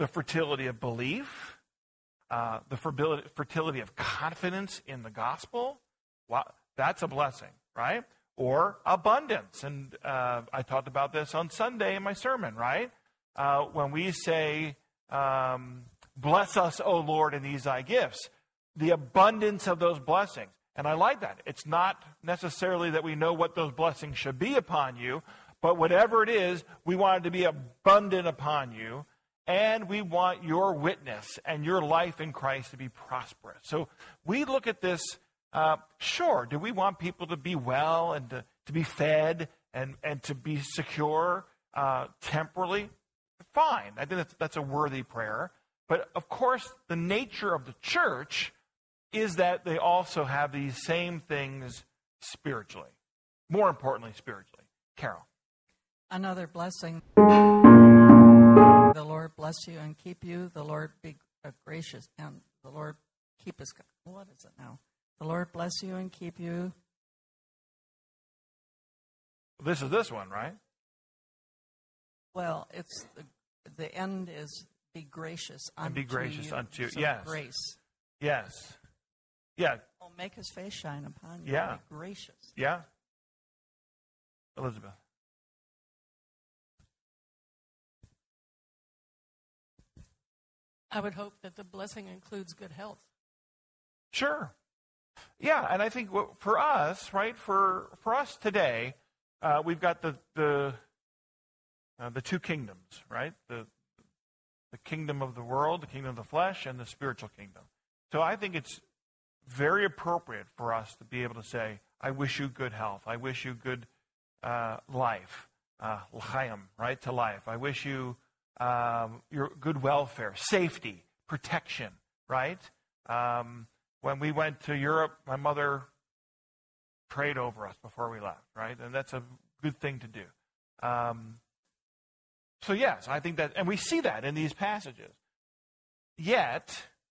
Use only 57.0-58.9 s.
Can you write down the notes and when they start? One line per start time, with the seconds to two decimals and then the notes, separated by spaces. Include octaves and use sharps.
57.17 G#3
57.64 A#2
58.09 A#2
58.56 G#4